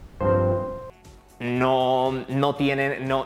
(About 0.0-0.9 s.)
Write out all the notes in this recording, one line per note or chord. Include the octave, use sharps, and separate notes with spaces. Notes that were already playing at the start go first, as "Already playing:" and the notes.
G2 F3 C4 C5